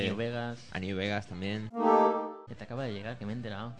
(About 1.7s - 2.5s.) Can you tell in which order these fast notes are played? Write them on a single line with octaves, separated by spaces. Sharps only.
A#3 A3 D#4 G4 A4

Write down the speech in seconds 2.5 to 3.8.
que te acaba de llegar, que me he enterado.